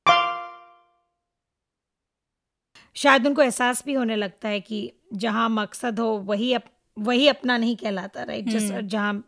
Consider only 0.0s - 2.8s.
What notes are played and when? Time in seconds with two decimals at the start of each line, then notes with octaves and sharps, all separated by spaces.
0.07 F5 C6 D6